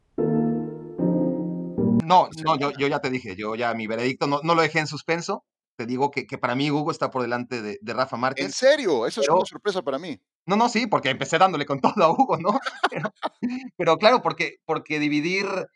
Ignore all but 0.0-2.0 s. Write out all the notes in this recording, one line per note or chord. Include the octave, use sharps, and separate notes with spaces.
D#3 A#3 F4 A4
D3 F3 C4 D#4 G4
A#2 G3 A#3